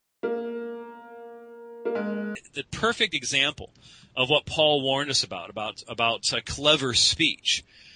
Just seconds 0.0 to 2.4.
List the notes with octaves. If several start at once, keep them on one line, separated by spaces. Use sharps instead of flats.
A#3
A#3
G#3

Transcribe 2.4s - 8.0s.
the perfect example of what Paul warned us about about about uh, clever speech,